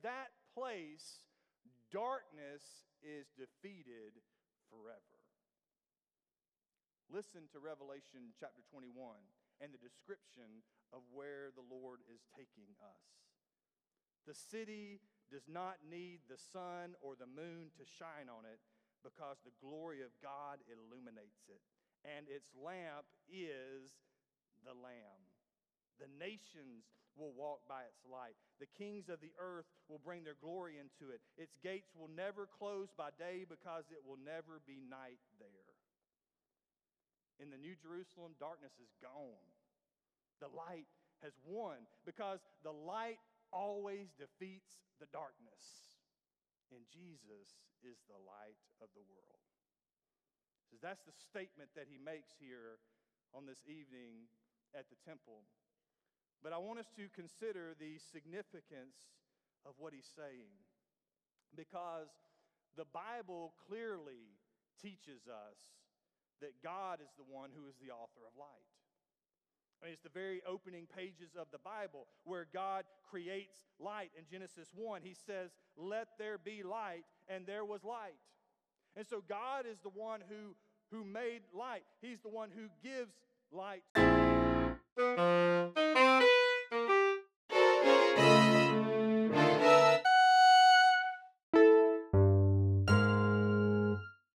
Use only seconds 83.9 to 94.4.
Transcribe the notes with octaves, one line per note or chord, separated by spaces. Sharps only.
A#1 C4 E4 G#4 E5 A6
B3
F3
D#4
C4
B4
A#3
G4
F#4 A4 A#4 C5 D5
C#4 F4 G#4 A#4 C5 C#5
C#3 A3 F4 D#5 B5 E6
A3
D3 D#3 A3 D4 F4 A4
A#4 B4 E5 A5 E6
F#5
E4 A4
G2
G#2 G#3 A#3 F6